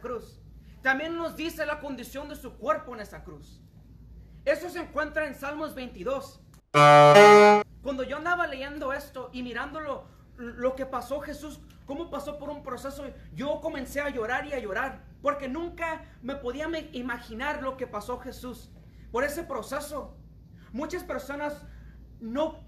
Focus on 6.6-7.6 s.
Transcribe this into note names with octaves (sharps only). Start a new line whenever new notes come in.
D3
G#3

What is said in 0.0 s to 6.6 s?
cruz? También nos dice la condición de su cuerpo en esa cruz. Eso se encuentra en Salmos 22.